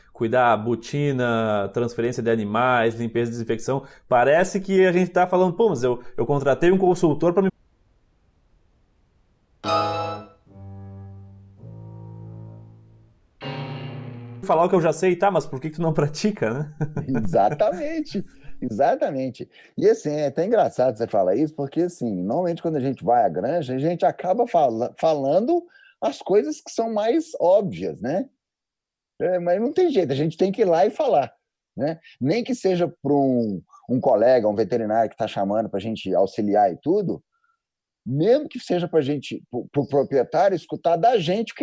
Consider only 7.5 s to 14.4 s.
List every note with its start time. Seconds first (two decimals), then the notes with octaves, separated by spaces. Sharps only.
9.64 D#2 G#2 E3 D#6 E6
10.45 G2
11.60 A1
13.42 D2 A#2 C#3 B3 C4 A#5